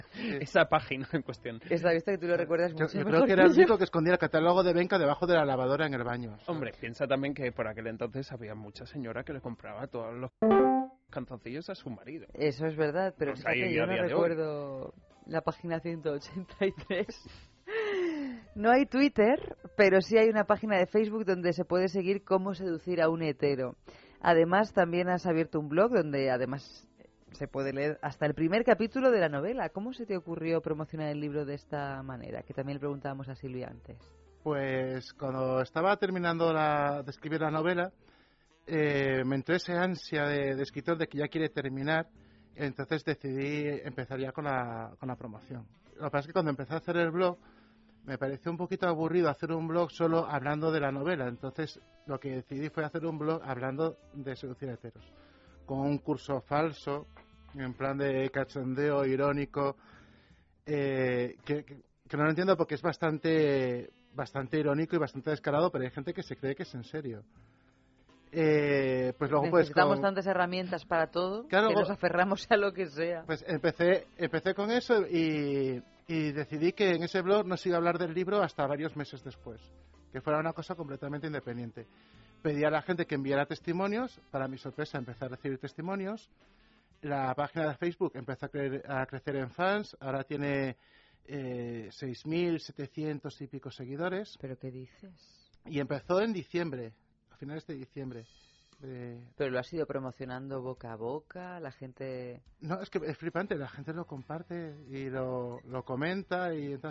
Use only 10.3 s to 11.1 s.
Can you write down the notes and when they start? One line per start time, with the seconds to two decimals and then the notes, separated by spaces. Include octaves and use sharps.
10.42 A3
10.51 G4
10.59 C4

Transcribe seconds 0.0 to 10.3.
Esa página en cuestión. Esta vista que tú lo recuerdas Yo, mucho yo mejor creo que era el único que escondía el catálogo de Benca debajo de la lavadora en el baño. Hombre, piensa también que por aquel entonces había mucha señora que le compraba todos los